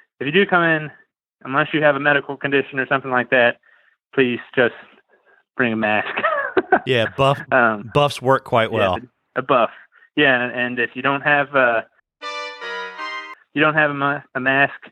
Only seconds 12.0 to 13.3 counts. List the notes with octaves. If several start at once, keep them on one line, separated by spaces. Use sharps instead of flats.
D4 B4 D5
F#3 A#4 D#5 B5
D#4 G4 C6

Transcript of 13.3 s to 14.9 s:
you don't have a, a mask,